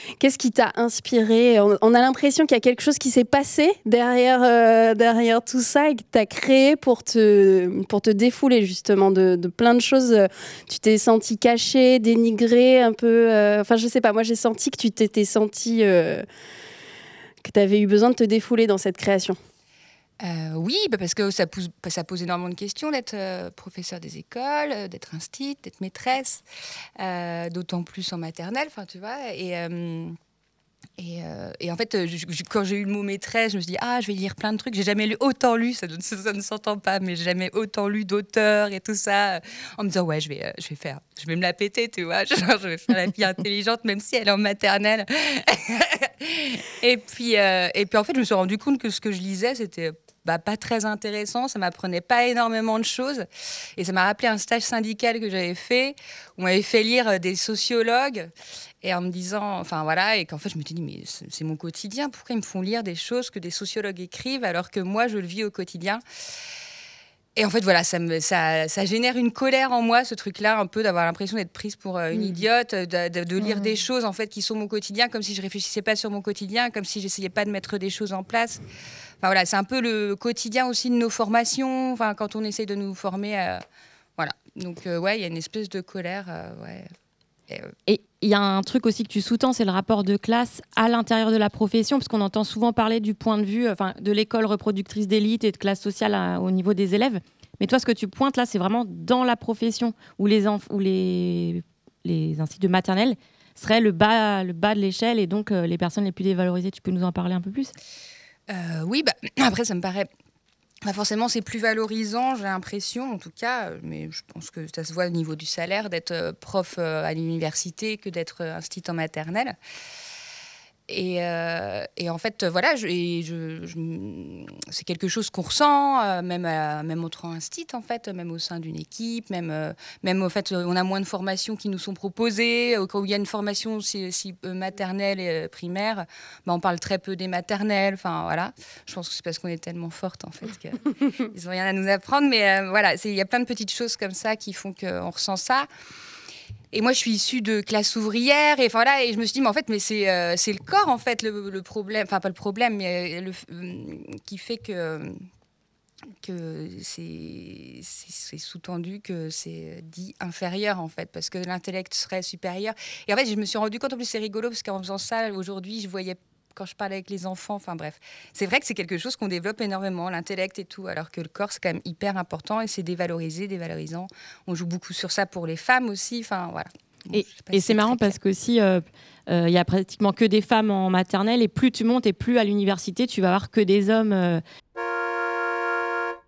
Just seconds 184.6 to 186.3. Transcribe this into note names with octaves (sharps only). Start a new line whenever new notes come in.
F4 A#4 C#5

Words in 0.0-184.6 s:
Qu'est-ce qui t'a inspiré? On, on a l'impression qu'il y a quelque chose qui s'est passé derrière, derrière tout ça et que tu as créé pour te, pour te défouler justement de, de plein de choses. Tu t'es senti caché, dénigré, un peu. Enfin, je sais pas, moi j'ai senti que tu t'étais senti. que tu avais eu besoin de te défouler dans cette création. Euh, oui, bah parce que ça pose, ça pose énormément de questions d'être euh, professeur des écoles, euh, d'être instit, d'être maîtresse, d'autant plus en maternelle, enfin tu vois. Et, en fait, quand j'ai eu le mot maîtresse, je me suis dit ah je vais lire plein de trucs. J'ai jamais autant lu, ça, ne- s'entend pas, mais j'ai jamais autant lu d'auteurs et tout ça, en me disant ouais je vais, je vais faire, je vais me la péter, tu vois, je vais faire la fille intelligente même si elle est en maternelle. et puis et puis en fait, je me suis rendu compte que ce que je lisais c'était bah, pas très intéressant, ça m'apprenait pas énormément de choses. Et ça m'a rappelé un stage syndical que j'avais fait, où on m'avait fait lire euh, des sociologues, et en me disant, enfin voilà, et qu'en fait je me suis dit, mais c'est mon quotidien, pourquoi ils me font lire des choses que des sociologues écrivent alors que moi je le vis au quotidien? Et en fait, voilà, ça, me, ça, ça génère une colère en moi, ce truc-là, un peu d'avoir l'impression d'être prise pour euh, une Mm. idiote, de, de- de lire des choses en fait qui sont mon quotidien, comme si je réfléchissais pas sur mon quotidien, comme si j'essayais pas de mettre des choses en place. Enfin voilà, c'est un peu le quotidien aussi de nos formations. Enfin, quand on essaye de nous former, euh, voilà. Donc euh, ouais, il y a une espèce de colère, euh, euh, Et il y a un truc aussi que tu sous-tends, c'est le rapport de classe à l'intérieur de la profession, parce qu'on entend souvent parler du point de vue enfin, de l'école reproductrice d'élite et de classe sociale à- au niveau des élèves. Mais toi, ce que tu pointes là, c'est vraiment dans la profession où les, où les, les instituts de maternelle seraient le bas, le bas de l'échelle et donc les personnes les plus dévalorisées. Tu peux nous en parler un peu plus? Euh, oui, bah, après, ça me paraît. pas forcément, c'est plus valorisant, j'ai l'impression, en tout cas, mais je pense que ça se voit au niveau du salaire d'être euh, prof euh, à l'université que d'être euh, instit en maternelle. Et, euh, et, en fait, voilà, je, je, c'est quelque chose qu'on ressent, euh, même, à, même instit, en fait, même au sein d'une équipe, même, euh, même au fait, on a moins de formations qui nous sont proposées. Quand il y a une formation si, si maternelle et primaire, bah, on parle très peu des maternelles. Enfin, voilà. Je pense que c'est parce qu'on est tellement forte, en fait, qu'ils n'ont rien à nous apprendre. Mais voilà, il y a plein de petites choses comme ça qui font qu'on ressent ça. Et moi, je suis issue de classe ouvrière, et voilà, et je me suis dit, mais en fait, mais c'est euh, c'est le corps, en fait, le, problème, enfin, pas le problème, mais euh, le, euh, qui fait que, que c'est sous-tendu que c'est dit inférieur, en fait, parce que l'intellect serait supérieur. Et en fait, je me suis rendu compte, en plus, c'est rigolo, parce qu'en faisant ça, aujourd'hui, je voyais quand je parlais avec les enfants, enfin bref, c'est vrai que c'est quelque chose qu'on développe énormément, l'intellect et tout, alors que le corps c'est quand même hyper important et c'est dévalorisé, dévalorisant. On joue beaucoup sur ça pour les femmes aussi, enfin voilà. et, c'est marrant parce que si euh, euh, il y a pratiquement que des femmes en maternelle et plus tu montes et plus à l'université tu vas avoir que des hommes euh,